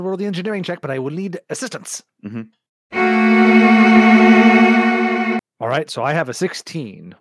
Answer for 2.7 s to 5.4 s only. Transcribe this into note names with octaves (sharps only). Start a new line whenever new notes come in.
A3 A#3 F#4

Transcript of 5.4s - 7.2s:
All right, so I have a 16